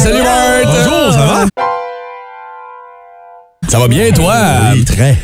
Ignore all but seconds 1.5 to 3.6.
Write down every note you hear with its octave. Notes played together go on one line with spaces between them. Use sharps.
B4 F5 G5 A5 B5 C6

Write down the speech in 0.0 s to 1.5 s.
Salut, Martin. Bonjour, ça va?